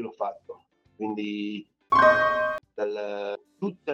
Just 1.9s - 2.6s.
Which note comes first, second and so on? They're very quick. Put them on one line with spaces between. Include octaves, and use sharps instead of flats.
C#6 C6 G6 D#5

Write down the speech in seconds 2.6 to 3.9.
dal, tutte